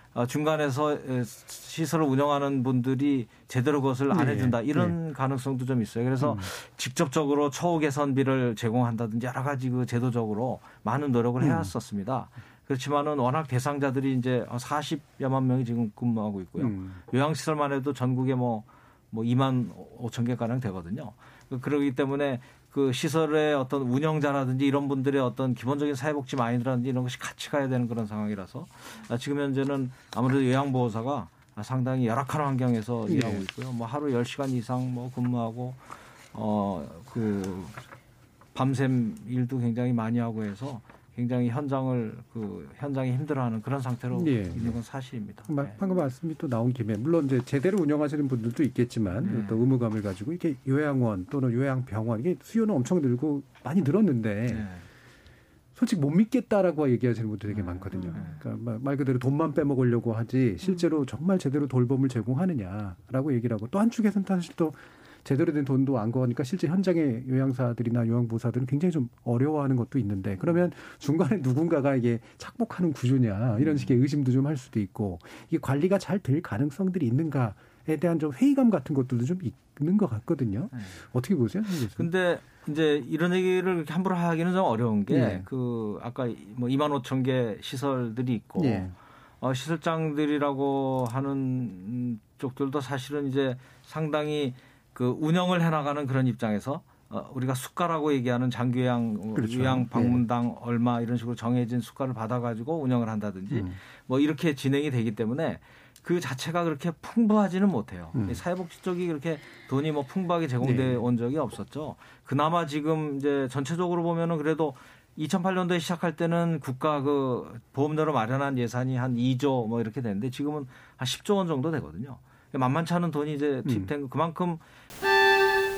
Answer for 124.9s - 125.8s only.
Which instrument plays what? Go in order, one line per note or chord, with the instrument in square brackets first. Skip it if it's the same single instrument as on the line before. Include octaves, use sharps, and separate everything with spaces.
[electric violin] G4 A5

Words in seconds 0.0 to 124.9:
어, 중간에서 시설을 운영하는 분들이 제대로 그것을 안 네. 해준다 이런 네. 가능성도 좀 있어요. 그래서 음. 직접적으로 처우 개선비를 제공한다든지 여러 가지 그 제도적으로 많은 노력을 음. 해왔었습니다. 그렇지만은 워낙 대상자들이 이제 40여만 명이 지금 근무하고 있고요. 음. 요양시설만 해도 전국에 뭐, 뭐 2만 5천 개 가량 되거든요. 그러기 때문에 그 시설의 어떤 운영자라든지 이런 분들의 어떤 기본적인 사회복지 마인드라든지 이런 것이 같이 가야 되는 그런 상황이라서 지금 현재는 아무래도 요양보호사가 상당히 열악한 환경에서 예. 일하고 있고요. 뭐 하루 10시간 이상 뭐 근무하고 어, 그 밤샘 일도 굉장히 많이 하고 해서 굉장히 현장을 그 현장이 힘들어하는 그런 상태로 예. 있는 건 사실입니다. 마- 네. 방금 말씀이 또 나온 김에 물론 이제 제대로 운영하시는 분들도 있겠지만 네. 또 의무감을 가지고 이게 요양원 또는 요양병원 이게 수요는 엄청 늘고 많이 늘었는데 네. 솔직히 못 믿겠다라고 얘기하시는 분들이 되게 많거든요. 네. 그러니까 말- 말 그대로 돈만 빼먹으려고 하지 실제로 정말 제대로 돌봄을 제공하느냐라고 얘기를 하고 또 한쪽에서는 사실 또 제대로 된 돈도 안 거니까 실제 현장의 요양사들이나 요양보호사들은 굉장히 좀 어려워하는 것도 있는데 그러면 중간에 누군가가 이게 착복하는 구조냐 이런 식의 의심도 좀 할 수도 있고 이게 관리가 잘 될 가능성들이 있는가 에 대한 좀 회의감 같은 것들도 좀 있는 것 같거든요. 어떻게 보세요? 근데 이제 이런 얘기를 함부로 하기는 좀 어려운 게 예. 그 아까 뭐 2만 5천 개 시설들이 있고 예. 어, 시설장들이라고 하는 쪽들도 사실은 이제 상당히 그 운영을 해나가는 그런 입장에서 어, 우리가 수가라고 얘기하는 장교양 그렇죠. 요양 방문당 얼마 이런 식으로 정해진 수가를 받아가지고 운영을 한다든지 음. 뭐 이렇게 진행이 되기 때문에 그 자체가 그렇게 풍부하지는 못해요. 음. 사회복지 쪽이 그렇게 돈이 뭐 풍부하게 제공돼 네. 온 적이 없었죠. 그나마 지금 이제 전체적으로 보면은 그래도 2008년도에 시작할 때는 국가 그 보험료로 마련한 예산이 한 2조 뭐 이렇게 되는데 지금은 한 10조 원 정도 되거든요. 만만치 않은 돈이 이제 투입된 거 그만큼